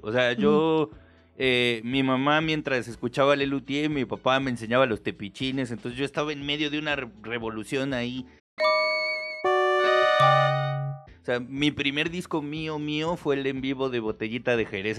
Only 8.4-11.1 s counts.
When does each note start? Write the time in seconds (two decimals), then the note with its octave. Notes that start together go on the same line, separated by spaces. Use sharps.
8.60 D#5 B5 D6 C#7
9.44 F#4 D5
9.81 D#5 F#5
10.20 C#3 G5 D6